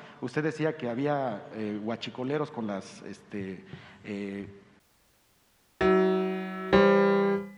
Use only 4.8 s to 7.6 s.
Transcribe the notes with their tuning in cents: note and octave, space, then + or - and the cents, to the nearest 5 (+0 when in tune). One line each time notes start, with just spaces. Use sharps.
F#3 +25 E4 -30
E3 +30 G3 +20 C5 +40